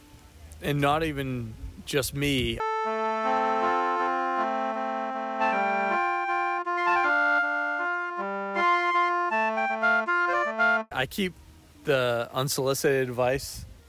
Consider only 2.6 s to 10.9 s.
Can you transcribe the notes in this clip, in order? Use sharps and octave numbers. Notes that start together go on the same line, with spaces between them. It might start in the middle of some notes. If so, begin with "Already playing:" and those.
Already playing: A4
A3
C4
F4
C4
A3
C4
A3
A5
G3 G5
F4
F4
F4
C6
A5
G5
D4 F5
D4
F4
G3
F4 C6
F4
A3 A5
G5
A3
F5
F4 F5
C5
D5
A3
F5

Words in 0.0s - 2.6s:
and not even just me.